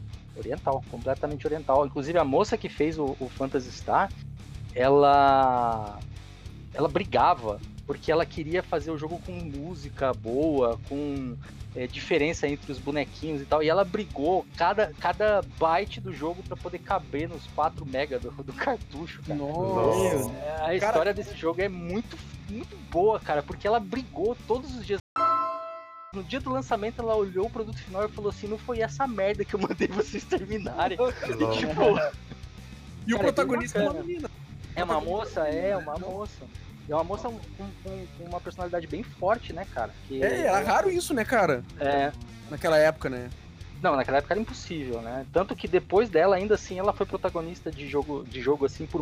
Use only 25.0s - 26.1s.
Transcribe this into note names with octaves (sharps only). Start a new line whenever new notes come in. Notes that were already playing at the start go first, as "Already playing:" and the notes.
E5 C6 E6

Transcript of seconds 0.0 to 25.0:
Oriental, completamente oriental. Inclusive a moça que fez o, o Phantasy Star, ela ela brigava porque ela queria fazer o jogo com música boa, com é, diferença entre os bonequinhos e tal. E ela brigou cada, cada byte do jogo para poder caber nos 4 mega do, do cartucho, cara. Nossa. É, A história desse jogo é muito, muito boa, cara, porque ela brigou todos os dias.